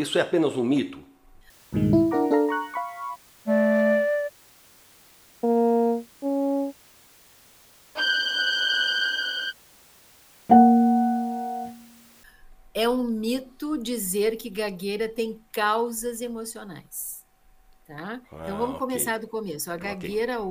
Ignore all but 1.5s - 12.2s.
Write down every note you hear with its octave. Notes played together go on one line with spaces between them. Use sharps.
C2 G2 A#2 D#3 G#3
E4
D4 E4 A#4 F#5 A#5 D6
D4 A4 F5 A#5
A#5 C#6 F#6
F5 B5 C#6
A3 D5
A#3
C#4
F#6 G6
A#3 F#5